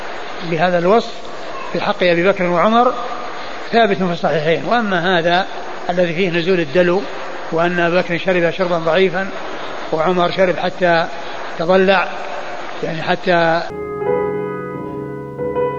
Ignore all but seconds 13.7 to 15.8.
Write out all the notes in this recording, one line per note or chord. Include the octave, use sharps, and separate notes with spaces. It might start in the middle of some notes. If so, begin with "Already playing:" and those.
Already playing: D#2 C#3 F#3 G#4
G#4
D#2 C#3 F#3 B4
D#2 C#3 G#3
D#2 C#3 G#3 B4
B4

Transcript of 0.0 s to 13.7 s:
بهذا الوصف في حق أبي بكر وعمر ثابت في الصحيحين. وأما هذا الذي فيه نزول الدلو وأن أبا بكر شرب شربا ضعيفا وعمر شرب حتى تضلع يعني حتى